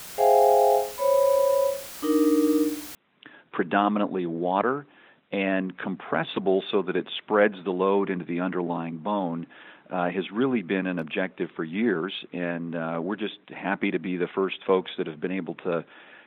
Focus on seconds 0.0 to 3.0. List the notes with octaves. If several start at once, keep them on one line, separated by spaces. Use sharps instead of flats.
G#4 C5 E5 F5 G5 G#5
C5 C#5 B5
D4 D#4 A#4